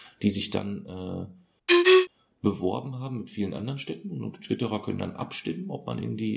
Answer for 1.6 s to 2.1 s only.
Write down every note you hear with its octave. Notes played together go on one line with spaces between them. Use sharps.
F4
F#4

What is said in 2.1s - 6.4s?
beworben haben mit vielen anderen Städten und Twitterer können dann abstimmen, ob man in die,